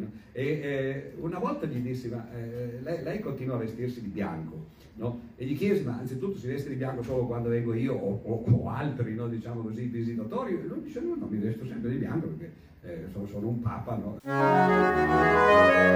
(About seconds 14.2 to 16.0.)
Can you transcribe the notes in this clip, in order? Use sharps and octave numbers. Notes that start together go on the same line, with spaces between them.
C#3 C#4
D#4
F#3
F#4
D#2 G#4
F#4
D#2
F#4
E3 F#4
G#4
G#3
B4
F#2 D#5
F#2 C#5